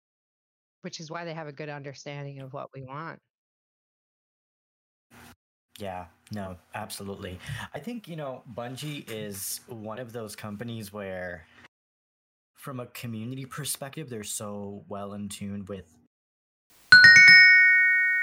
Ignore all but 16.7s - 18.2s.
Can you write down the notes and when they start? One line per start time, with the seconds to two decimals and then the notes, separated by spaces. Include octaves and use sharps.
16.92 F#6
17.04 A#6
17.16 C#7
17.28 A#6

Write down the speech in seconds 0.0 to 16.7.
which is why they have a good understanding of what we want. Yeah, no, absolutely. I think, you know, Bungie is one of those companies where, from a community perspective, they're so well in tune with